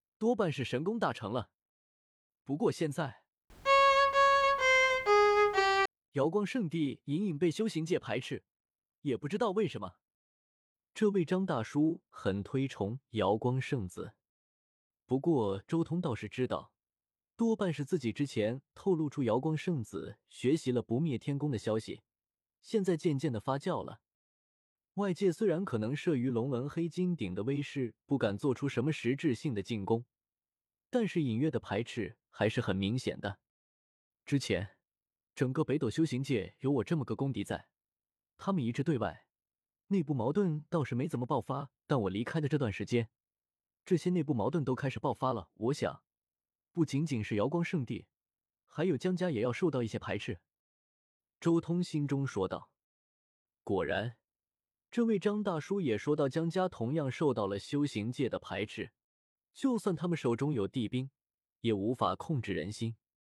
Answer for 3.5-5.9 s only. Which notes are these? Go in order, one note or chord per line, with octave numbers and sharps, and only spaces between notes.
C#5
C#5
C5
G#4
G4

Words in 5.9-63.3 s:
瑶光圣地隐隐被修行界排斥，也不知道为什么。这位张大叔很推崇瑶光圣子，不过周通倒是知道，多半是自己之前透露出瑶光圣子学习了不灭天功的消息，现在渐渐的发酵了。外界虽然可能慑于龙纹黑金鼎的威势，不敢做出什么实质性的进攻，但是隐约的排斥还是很明显的。之前，整个北斗修行界有我这么个公敌在，他们一致对外，内部矛盾倒是没怎么爆发。但我离开的这段时间，这些内部矛盾都开始爆发了。我想，不仅仅是瑶光圣地，还有江家也要受到一些排斥。周通心中说道：“果然。”这位张大叔也说到，江家同样受到了修行界的排斥。就算他们手中有地兵，也无法控制人心。